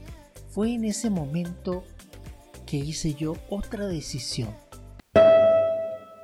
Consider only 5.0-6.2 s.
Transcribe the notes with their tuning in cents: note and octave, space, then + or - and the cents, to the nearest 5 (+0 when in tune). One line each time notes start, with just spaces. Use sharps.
E5 -10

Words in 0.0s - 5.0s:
fue en ese momento que hice yo otra decisión